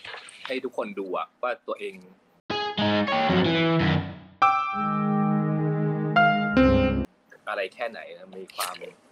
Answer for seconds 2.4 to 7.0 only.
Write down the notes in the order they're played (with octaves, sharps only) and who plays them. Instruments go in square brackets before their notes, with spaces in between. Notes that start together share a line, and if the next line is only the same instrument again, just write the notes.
[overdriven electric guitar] G#4
G#3 D#4
G4 C#5
F2 F#3
E3
F#2 D#3
[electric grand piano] G5 D6 E6
[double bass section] D#3 G#3
[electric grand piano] F5 F6
[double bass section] C#2 G2 [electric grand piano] C4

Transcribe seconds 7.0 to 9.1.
อะไรแค่ไหนนะมีความ